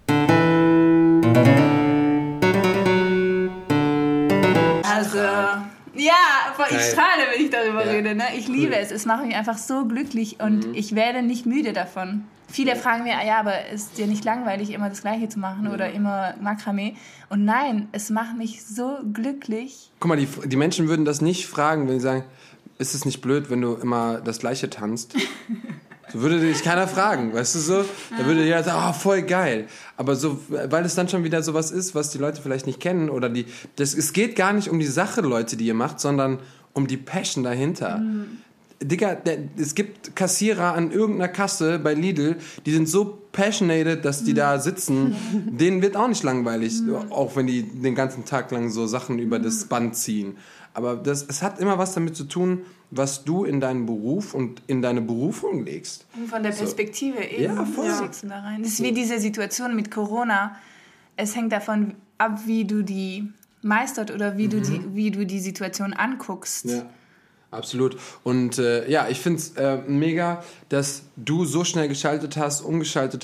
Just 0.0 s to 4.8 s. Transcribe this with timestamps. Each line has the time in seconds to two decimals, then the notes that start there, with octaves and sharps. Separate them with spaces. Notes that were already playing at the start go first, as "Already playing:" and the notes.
0.08 D3
0.29 E3
1.23 A#2
1.35 B2
1.45 C#3
1.57 D3
2.42 F#3
2.54 G3
2.64 F#3
2.74 G3
2.86 F#3
3.70 D3
4.30 G3
4.43 F#3
4.55 E3